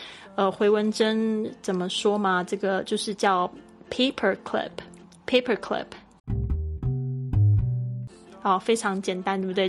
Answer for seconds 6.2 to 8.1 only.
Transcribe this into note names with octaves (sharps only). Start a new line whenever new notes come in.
C2 A2
D#2
C3 B3
G#2
B2 G3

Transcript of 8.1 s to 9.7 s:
哦，非常简单，对不对？